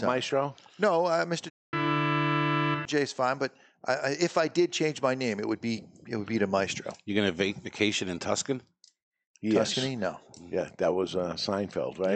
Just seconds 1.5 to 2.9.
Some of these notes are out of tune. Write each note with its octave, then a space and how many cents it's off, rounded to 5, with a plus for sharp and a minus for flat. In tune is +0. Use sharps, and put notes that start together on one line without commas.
D3 +10 E4 +20